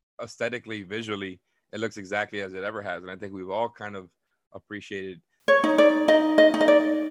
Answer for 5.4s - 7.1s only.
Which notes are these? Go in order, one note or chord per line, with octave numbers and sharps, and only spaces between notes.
C#5
D#4
D5
D#4 D#5
D#5
D#4
D#5
D5